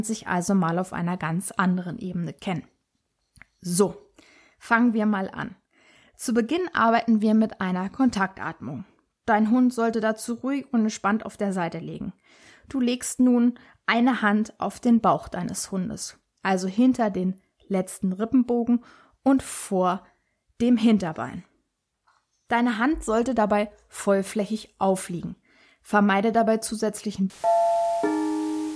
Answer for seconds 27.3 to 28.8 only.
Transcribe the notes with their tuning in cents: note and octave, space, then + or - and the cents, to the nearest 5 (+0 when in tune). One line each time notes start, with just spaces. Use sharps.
F5 -45 A5 +0
D#4 +0 G#4 +0 A#5 +0